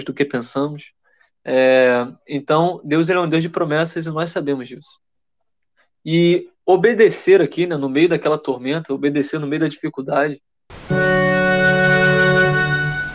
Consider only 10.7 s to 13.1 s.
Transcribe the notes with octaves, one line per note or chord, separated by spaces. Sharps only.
D3 F#3 F#4 F#5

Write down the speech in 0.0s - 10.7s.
do que pensamos. É, então, Deus ele é um Deus de promessas e nós sabemos disso. E obedecer aqui, né, no meio daquela tormenta, obedecer no meio da dificuldade,